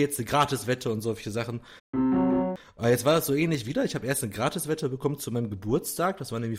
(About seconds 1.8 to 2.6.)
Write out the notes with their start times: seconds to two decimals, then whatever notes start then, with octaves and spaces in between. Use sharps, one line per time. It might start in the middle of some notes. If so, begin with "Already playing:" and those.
1.93 C3
2.12 F#3
2.30 F#3